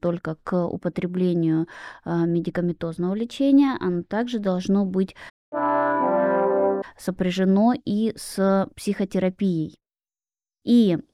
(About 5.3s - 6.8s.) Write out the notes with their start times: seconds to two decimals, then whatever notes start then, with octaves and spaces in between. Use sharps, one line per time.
5.53 C3 D4 E4
6.00 F3 G3 C4
6.48 G2 G3